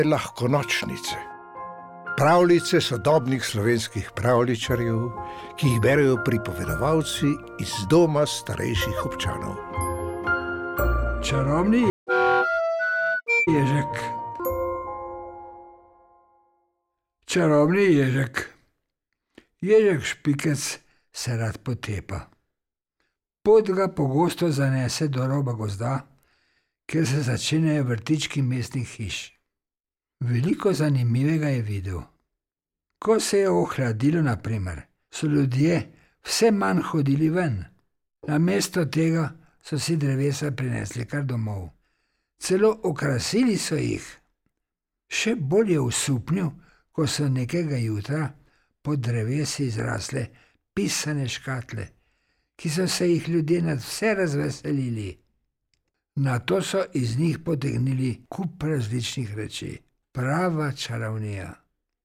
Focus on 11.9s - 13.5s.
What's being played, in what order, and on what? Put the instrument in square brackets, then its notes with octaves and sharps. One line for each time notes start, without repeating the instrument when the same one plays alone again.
[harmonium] F#4 B4 G5 [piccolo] F6
[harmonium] E5
[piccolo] F#6
[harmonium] A#4 [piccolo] D7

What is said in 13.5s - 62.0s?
ježek. Čarobni ježek. Ježek špikec se rad potepa. Pot ga pogosto zanese do roba gozda, kjer se začnejo vrtički mestnih hiš. Veliko zanimivega je videl. Ko se je ohladilo, naprimer, so ljudje vse manj hodili ven, namesto tega so si drevesa prinesli kar domov. Celo okrasili so jih. Še bolj je usupnil, ko so nekega jutra pod drevesi izrasle pisane škatle, ki so se jih ljudje nad vse razveselili. Na to so iz njih potegnili kup različnih reči prava čarovnija.